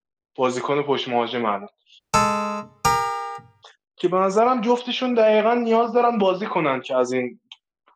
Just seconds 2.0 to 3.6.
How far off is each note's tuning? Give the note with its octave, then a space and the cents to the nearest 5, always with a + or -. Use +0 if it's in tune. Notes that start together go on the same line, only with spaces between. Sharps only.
G#3 +0 A4 +0
G4 +40 A#4 +0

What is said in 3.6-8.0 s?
که به نظرم جفتشون دقیقا نیاز دارن بازی کنن که از این